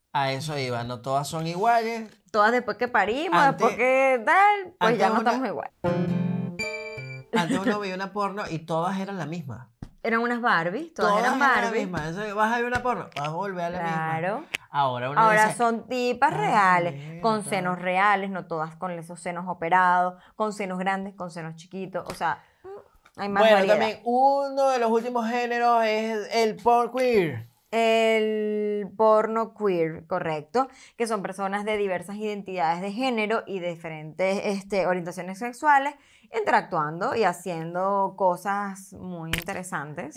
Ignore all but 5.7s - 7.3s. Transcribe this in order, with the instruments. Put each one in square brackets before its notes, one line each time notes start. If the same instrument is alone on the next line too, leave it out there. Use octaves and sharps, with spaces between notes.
[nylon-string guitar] C3 D#3 F#3 [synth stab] F3
[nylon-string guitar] C3 G3 A3
[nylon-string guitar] A3 D#5 [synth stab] D7
[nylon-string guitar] C3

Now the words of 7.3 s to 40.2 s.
Antes uno veía una porno y todas eran la misma. Eran unas Barbies, todas, eran la Barbies. Eso, vas a ver una porno, vas a volver a la Claro. misma. Ahora Ahora dice, son tipas "Ay, reales, con mierda". senos reales, no todas con esos senos operados, con senos grandes, con senos chiquitos, o sea, mm, hay más Bueno, variedad. también uno de los últimos géneros es el porn queer. El porno queer, correcto, que son personas de diversas identidades de género y de diferentes este, orientaciones sexuales, interactuando y haciendo cosas muy interesantes.